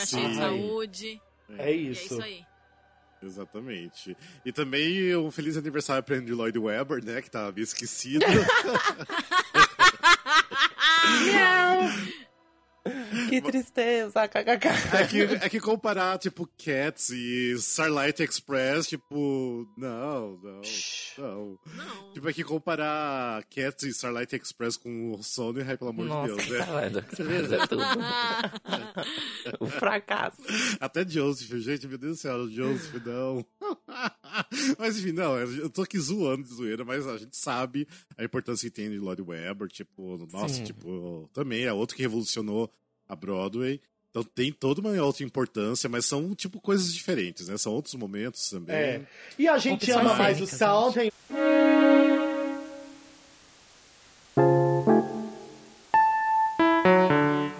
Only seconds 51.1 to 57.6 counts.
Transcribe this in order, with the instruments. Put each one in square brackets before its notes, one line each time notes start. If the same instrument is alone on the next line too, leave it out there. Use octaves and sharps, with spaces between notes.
[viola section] C#4 D#4
[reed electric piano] C#3 F4 G#4 C5 A5
A3 D#4 F4 G4 G#5
[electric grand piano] A5
E4
F#3
D3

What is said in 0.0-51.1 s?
Sim. cheio de saúde. é E é isso. isso aí. Exatamente. E também um feliz aniversário pra Andrew Lloyd Webber, né? Que tava meio esquecido. Que tristeza, kkk. É que, é que comparar, tipo, Cats e Starlight Express, tipo, não, não, não. Não. Tipo, é que comparar Cats e Starlight Express com o Sondheim, pelo amor Nossa, de Deus, né? Starlight Express é tudo. o fracasso. Até Joseph, gente, meu Deus do céu, Joseph, não. mas enfim, não, eu tô aqui zoando de zoeira, mas a gente sabe a importância que tem de Lloyd Webber, tipo, nossa, Sim. tipo, também é outro que revolucionou a Broadway. Então tem toda uma outra importância, mas são, tipo, coisas diferentes, né? São outros momentos também. É. E a gente ama mais o Soundheim,